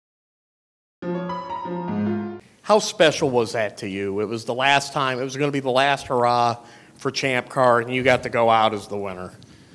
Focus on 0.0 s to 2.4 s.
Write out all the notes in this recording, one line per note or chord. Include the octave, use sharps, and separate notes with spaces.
F3
C#5
B5
A#5
F3
G#2
F4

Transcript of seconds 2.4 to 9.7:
how special was that to you? It was the last time, it was going to be the last hurrah for Champ Car, and you got to go out as the winner.